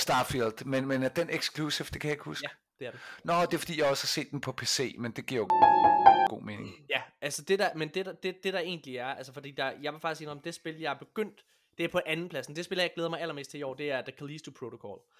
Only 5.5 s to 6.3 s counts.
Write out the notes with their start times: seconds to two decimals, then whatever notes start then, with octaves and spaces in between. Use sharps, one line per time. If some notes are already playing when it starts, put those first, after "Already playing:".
Already playing: A5
5.62 G#5
5.84 G#5
6.06 G5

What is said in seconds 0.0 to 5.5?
Starfield, men, men er den exclusive, det kan jeg ikke huske. Ja, det er det. Nå, det er fordi, jeg også har set den på PC, men det giver jo